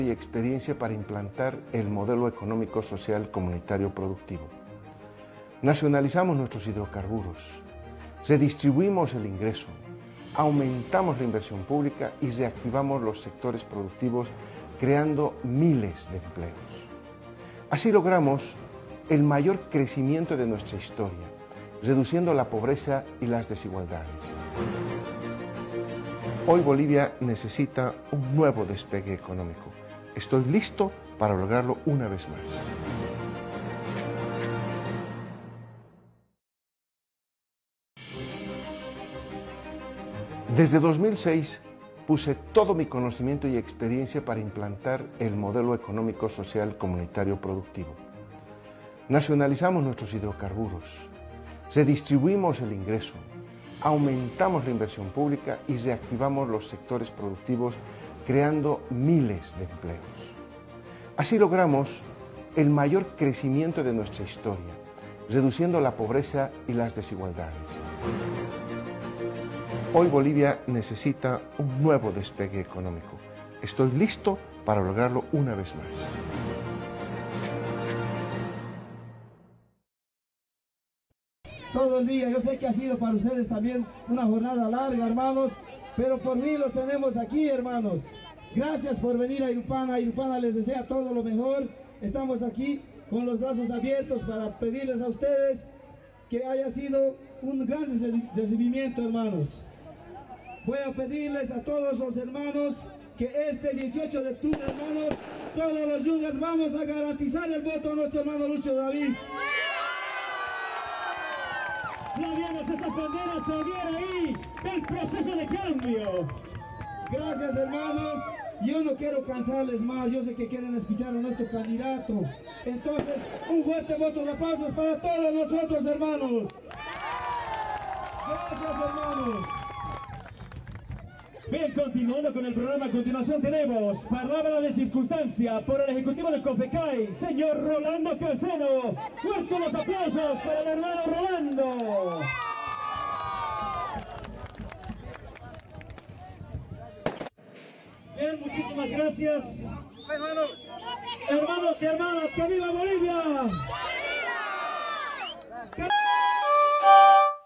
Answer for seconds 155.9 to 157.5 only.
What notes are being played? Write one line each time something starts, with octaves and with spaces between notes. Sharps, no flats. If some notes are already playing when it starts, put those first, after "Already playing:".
Already playing: G#5
B5
D5
D5 G5